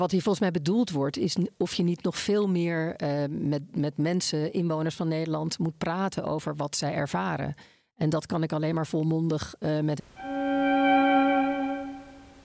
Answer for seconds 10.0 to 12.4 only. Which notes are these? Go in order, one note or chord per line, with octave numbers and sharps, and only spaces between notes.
C#4 G5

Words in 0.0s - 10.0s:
wat hier volgens mij bedoeld wordt, is of je niet nog veel meer uh, met, met mensen, inwoners van Nederland, moet praten over wat zij ervaren. En dat kan ik alleen maar volmondig uh, met